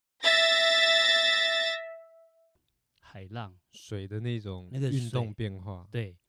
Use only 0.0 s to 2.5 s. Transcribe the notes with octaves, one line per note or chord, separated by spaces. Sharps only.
E5 A6 A#6